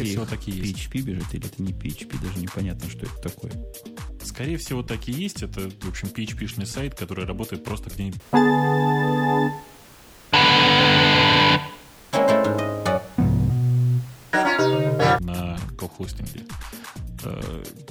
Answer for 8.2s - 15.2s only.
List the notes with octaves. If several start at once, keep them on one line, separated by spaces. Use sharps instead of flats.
D3 B3 G#4 A5 A6
D3 B3
G#3 A#3 C4 C#4 E4
G#3 A3 E4 C5
G#2
D#5
F#2 C#4 D5 F#5
C2 G#2 F3 B3
B2
F#3 D#4 A#4 F#6 G#6 A#6
C#4 F4 A#5
C3 D#4 G4
D3
B2
F2 C#3 F3 G3 C#4 A#4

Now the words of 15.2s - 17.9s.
на колхостинге. Э,